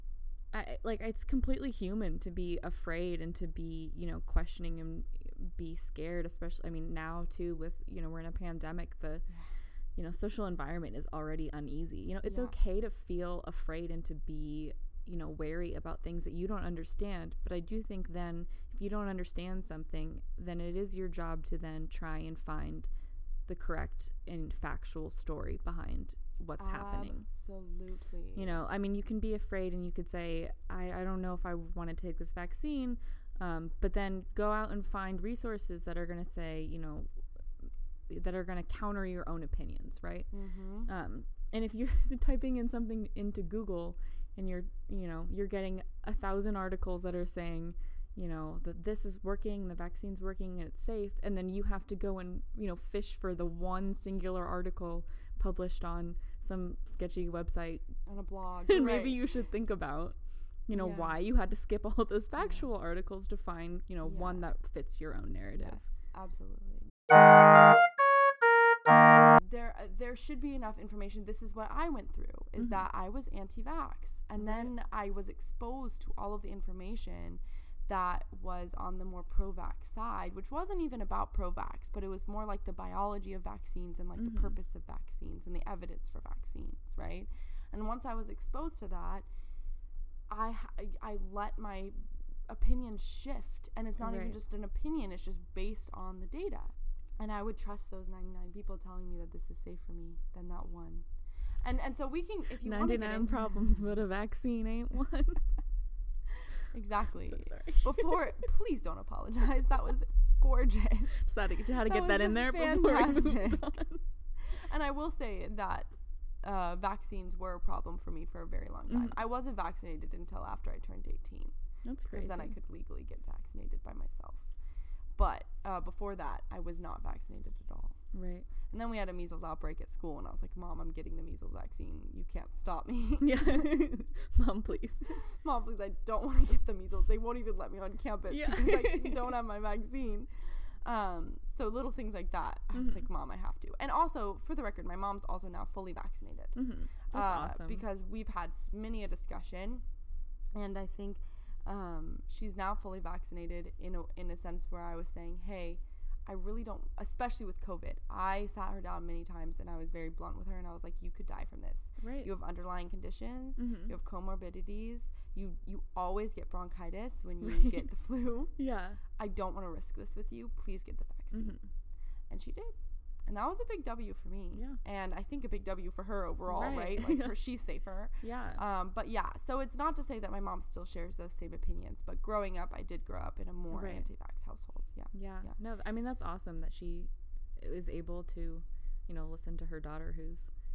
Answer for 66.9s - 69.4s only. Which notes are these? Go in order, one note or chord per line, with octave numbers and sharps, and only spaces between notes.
D#3 G#3 F#5
F5
C#5
A#4
D#3 A#3 A#4